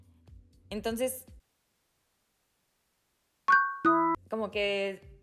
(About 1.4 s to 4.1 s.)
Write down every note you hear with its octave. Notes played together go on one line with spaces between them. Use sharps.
C#6 F#6 G6
E4 D#6 F#6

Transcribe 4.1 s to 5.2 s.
como que